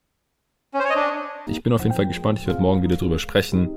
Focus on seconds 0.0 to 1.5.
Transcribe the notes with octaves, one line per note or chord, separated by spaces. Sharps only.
C#4
C5
C#5
D#5
D4